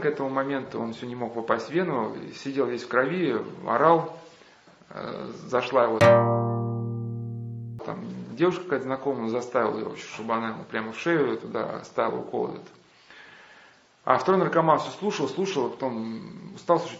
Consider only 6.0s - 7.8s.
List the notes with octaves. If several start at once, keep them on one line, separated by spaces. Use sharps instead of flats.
A#2 G3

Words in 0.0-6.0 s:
к этому моменту, он все не мог попасть в вену, сидел весь в крови, орал. Э, зашла его